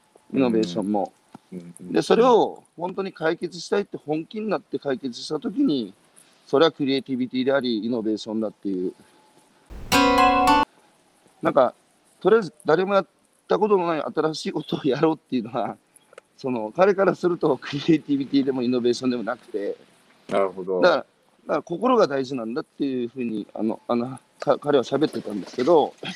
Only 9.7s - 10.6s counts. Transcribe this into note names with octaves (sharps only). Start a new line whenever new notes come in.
B3 C#4 C5
F#5 G#5 C6 E7
D4 C#6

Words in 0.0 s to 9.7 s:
イノベーションも。うんで、それ、を本当に解決したいって本気になって解決したときに、それはクリエイティビティであり、イノベーションだっていう。